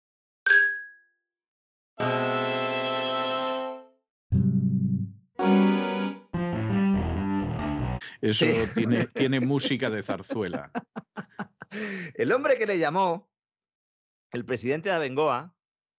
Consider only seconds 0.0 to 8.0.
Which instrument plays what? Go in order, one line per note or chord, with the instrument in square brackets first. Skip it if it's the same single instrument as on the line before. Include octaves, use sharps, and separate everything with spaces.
[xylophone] G6 G#6
[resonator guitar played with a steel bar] B2 G#3 [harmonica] C4 A4 E5
[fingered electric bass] G#2 C3 F#3 G3
[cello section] G3 B3 [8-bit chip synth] C#4 A#4 B4 [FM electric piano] F#4
[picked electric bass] F3
A2
G3
E1
G2
D#1
D2
B1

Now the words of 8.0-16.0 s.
Eso tiene, tiene música de zarzuela. El hombre que le llamó, el presidente de Abengoa,